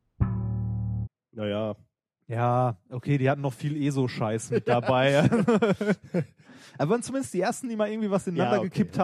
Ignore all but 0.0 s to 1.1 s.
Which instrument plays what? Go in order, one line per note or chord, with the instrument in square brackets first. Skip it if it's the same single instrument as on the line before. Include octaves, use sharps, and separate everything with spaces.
[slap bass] D2 A2 F#3 B3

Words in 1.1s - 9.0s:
Naja, ja, okay, die hatten noch viel ESO-Scheiß mit dabei. Aber waren zumindest die ersten, die mal irgendwie was ineinander Ja, okay, gekippt ja.